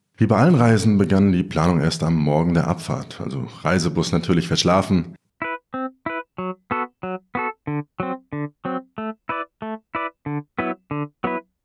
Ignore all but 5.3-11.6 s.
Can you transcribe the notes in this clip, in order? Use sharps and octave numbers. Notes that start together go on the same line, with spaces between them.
E4 B4
C4
E4 B4
F#3
B3 F#4 A4
F#3
B3 F#4 A4
D3
F#3 C4
D3
F#3 C4
A3
E4 B4 D5
A3
E4 B4 D5
D3
F#3 B3 E4 B4
D3
F#3 B3 E4 B4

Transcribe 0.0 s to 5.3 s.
Wie bei allen Reisen begann die Planung erst am Morgen der Abfahrt. Also Reisebus natürlich verschlafen,